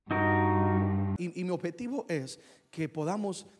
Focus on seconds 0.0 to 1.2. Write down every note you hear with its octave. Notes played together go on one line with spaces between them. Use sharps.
G2 D#4 F#4 A#4